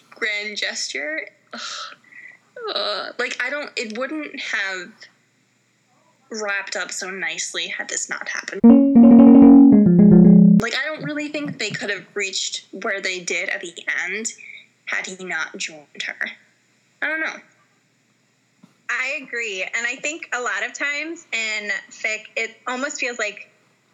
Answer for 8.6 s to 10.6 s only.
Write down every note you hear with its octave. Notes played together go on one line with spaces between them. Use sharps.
A#3
C#4
A#3
C#4
A#3
C#4
A#3
C#4
A#3
G#3
F3
G#3
F3
G#3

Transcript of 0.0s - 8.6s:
grand gesture, ugh, uh, like I don't, it wouldn't have wrapped up so nicely had this not happened.